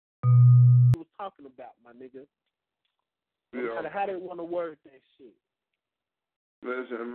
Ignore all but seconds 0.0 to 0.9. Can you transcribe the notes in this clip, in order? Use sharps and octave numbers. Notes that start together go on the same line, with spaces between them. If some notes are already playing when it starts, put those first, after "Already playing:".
B2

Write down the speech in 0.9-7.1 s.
was talking about, my nigga. No Yeah. matter how they want to word that shit. Listen,